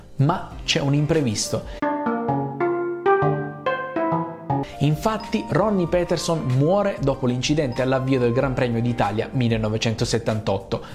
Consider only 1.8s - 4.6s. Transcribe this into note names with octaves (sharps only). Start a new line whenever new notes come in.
D4
A#3
C#3
F4
G4
D3
C5
E4
E3
C#3